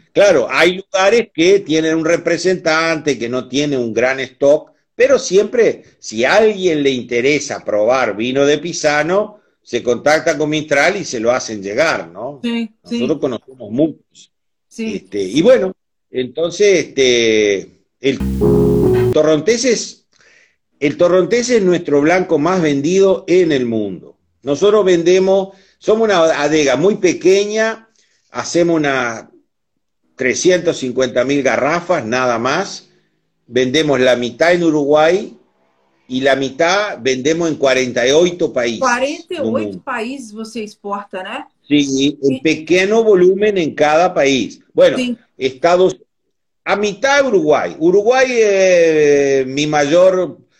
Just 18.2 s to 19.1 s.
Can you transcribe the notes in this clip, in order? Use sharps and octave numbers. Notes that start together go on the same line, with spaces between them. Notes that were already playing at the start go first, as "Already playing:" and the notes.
Already playing: C2
C3 F3 G#3 G#4
A#2 F#4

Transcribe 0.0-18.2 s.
Claro, hay lugares que tienen un representante que no tiene un gran stock, pero siempre, si a alguien le interesa probar vino de Pisano, se contacta con Mistral y se lo hacen llegar, ¿no? Sí, Nosotros conocemos muchos. Sí. Este, y bueno, entonces, este, el